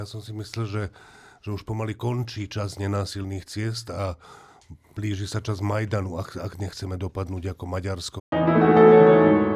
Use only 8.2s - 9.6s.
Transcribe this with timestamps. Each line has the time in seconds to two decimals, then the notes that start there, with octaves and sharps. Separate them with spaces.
8.32 E2 D#4
8.47 E4
8.55 A3
8.61 F#4
8.76 E2 A4
8.91 C#5
8.99 D#3
9.07 C#5
9.22 G#2 C#5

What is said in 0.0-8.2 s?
ja som si myslel, že, že už pomaly končí čas nenásilných ciest a blíži sa čas Majdanu, ak, ak nechceme dopadnúť ako Maďarsko,